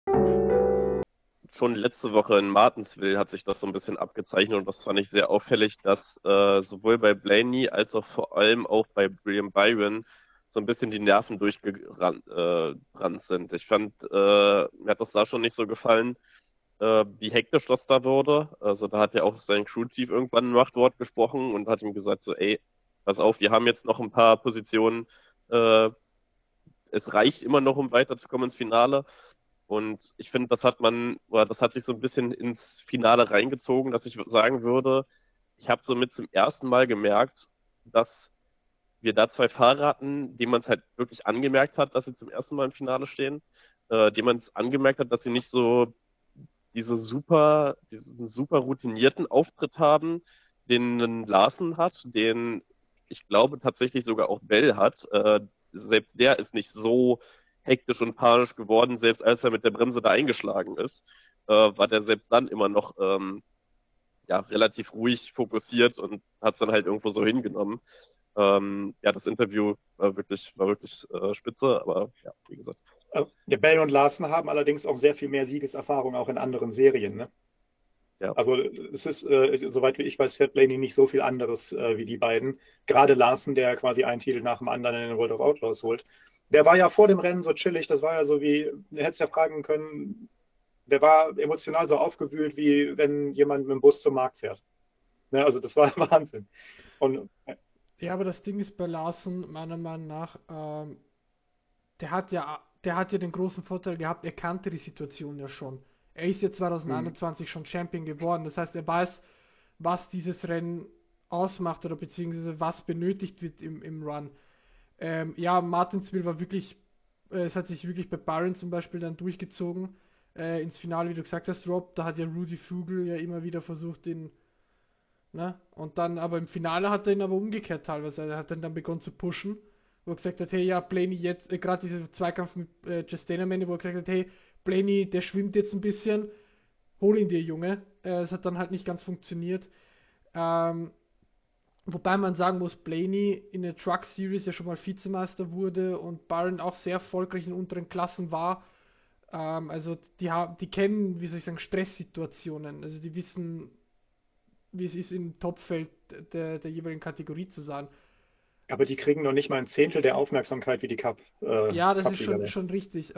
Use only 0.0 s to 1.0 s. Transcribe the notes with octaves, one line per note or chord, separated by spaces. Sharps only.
G4
C#2 C#3 G3 C#4 F#4 A4
G4 B4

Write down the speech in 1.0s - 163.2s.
schon letzte Woche in Martinsville hat sich das so ein bisschen abgezeichnet und das fand ich sehr auffällig, dass äh, sowohl bei Blaney als auch vor allem auch bei William Byron so ein bisschen die Nerven durchgebrannt äh, sind. Ich fand, äh, mir hat das da schon nicht so gefallen, äh, wie hektisch das da wurde. Also da hat ja auch sein Crew Chief irgendwann ein Machtwort gesprochen und hat ihm gesagt so, ey, pass auf, wir haben jetzt noch ein paar Positionen, äh, es reicht immer noch, um weiterzukommen ins Finale. Und ich finde, das hat man, oder das hat sich so ein bisschen ins Finale reingezogen, dass ich sagen würde, ich habe somit zum ersten Mal gemerkt, dass wir da zwei Fahrer hatten, denen man es halt wirklich angemerkt hat, dass sie zum ersten Mal im Finale stehen, äh, denen man es angemerkt hat, dass sie nicht so diese super, diesen super routinierten Auftritt haben, den Larsen hat, den ich glaube tatsächlich sogar auch Bell hat. Äh, selbst der ist nicht so hektisch und panisch geworden, selbst als er mit der Bremse da eingeschlagen ist, äh, war der selbst dann immer noch ähm, ja, relativ ruhig fokussiert und hat es dann halt irgendwo so hingenommen. Ähm, ja, das Interview war wirklich, war wirklich äh, spitze, aber ja, wie gesagt. Äh, Bell und Larsen haben allerdings auch sehr viel mehr Siegeserfahrung auch in anderen Serien, ne? Ja. Also es ist, äh, soweit wie ich weiß, fährt Blaney nicht so viel anderes äh, wie die beiden. Gerade Larsen, der quasi einen Titel nach dem anderen in den World of Outlaws holt. Der war ja vor dem Rennen so chillig, das war ja so wie, du hättest ja fragen können, der war emotional so aufgewühlt, wie wenn jemand mit dem Bus zum Markt fährt. Ne, also das war Wahnsinn. Und, äh, ja, aber das Ding ist bei Larsen, meiner Meinung nach, ähm, der hat ja, der hat ja den großen Vorteil gehabt, er kannte die Situation ja schon. Er ist ja 2021 mhm. schon Champion geworden. Das heißt, er weiß, was dieses Rennen ausmacht oder beziehungsweise was benötigt wird im, im Run. Ähm, ja, Martinsville war wirklich, äh, es hat sich wirklich bei Byron zum Beispiel dann durchgezogen äh, ins Finale, wie du gesagt hast, Rob. Da hat ja Rudy Fugel ja immer wieder versucht, den, ne? Und dann, aber im Finale hat er ihn aber umgekehrt teilweise. Er hat dann, dann begonnen zu pushen, wo er gesagt hat, hey, ja, Blaney jetzt, äh, gerade dieser Zweikampf mit äh, Justina Manny, wo er gesagt hat, hey, Blaney, der schwimmt jetzt ein bisschen, hol ihn dir, Junge. Äh, es hat dann halt nicht ganz funktioniert. Ähm, wobei man sagen muss, Blaney in der Truck Series ja schon mal Vizemeister wurde und Byron auch sehr erfolgreich in unteren Klassen war. Ähm, also die, die kennen, wie soll ich sagen, Stresssituationen. Also die wissen, wie es ist, im Topfeld der, der jeweiligen Kategorie zu sein. Aber die kriegen noch nicht mal ein Zehntel der Aufmerksamkeit wie die Cup. Äh, ja, das Cup ist schon, schon richtig.